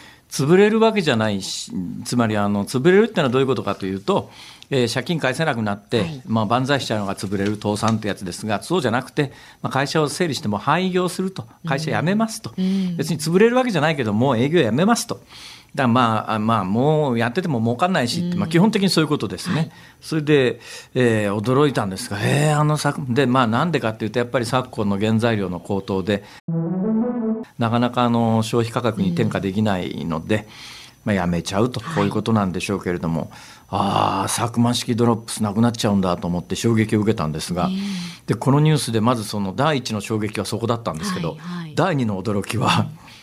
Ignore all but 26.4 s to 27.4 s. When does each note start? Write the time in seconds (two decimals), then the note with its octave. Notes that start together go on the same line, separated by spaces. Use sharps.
26.48 E3
26.66 F#3
26.84 A3
27.01 B3
27.19 A3